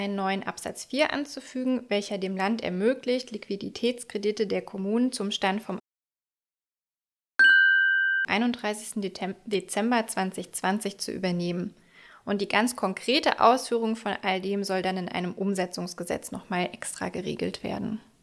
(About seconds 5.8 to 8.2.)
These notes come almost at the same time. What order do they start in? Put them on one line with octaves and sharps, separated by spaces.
G6 F#7 F#6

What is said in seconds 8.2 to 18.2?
31. Dezember 2020 zu übernehmen. Und die ganz konkrete Ausführung von all dem soll dann in einem Umsetzungsgesetz nochmal extra geregelt werden.